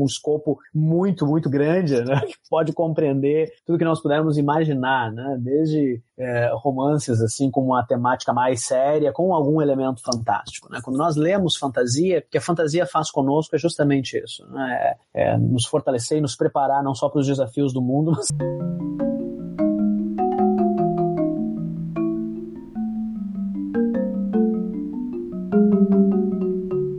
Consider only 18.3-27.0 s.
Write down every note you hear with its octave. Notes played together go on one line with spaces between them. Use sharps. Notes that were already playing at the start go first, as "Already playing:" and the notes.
Already playing: D3
C4 F4 C5
F3
D4
A#3 C#4 C#5
F4
F3
G#3 D#4 D#5
G#3
E4
B3 F#4 F#5
G5
G#3 F#4 F#5
G#3 F4 F5
E3 F4 F5
E3 F4 F5
C#4 D#4 D#5
A3
E3
E3
A3 E4 E5
A3
F4
C4
A3
A3
G3
G3
D4
A#3 A#4
G3 C4 C5
G3
A3 F4 A4
F#3
D4
B3
F4
F#3
F#3 G#3 G#4
F#3 G3 G4
G3 C#4 G4
A3 F#4
F#3
F#4
F#3
D3 F#4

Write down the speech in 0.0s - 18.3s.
um escopo muito, muito grande, né, que pode compreender tudo que nós pudermos imaginar, né, desde é, romances assim com uma temática mais séria, com algum elemento fantástico. Né? Quando nós lemos fantasia, o que a fantasia faz conosco é justamente isso, né? é, é nos fortalecer e nos preparar não só para os desafios do mundo, mas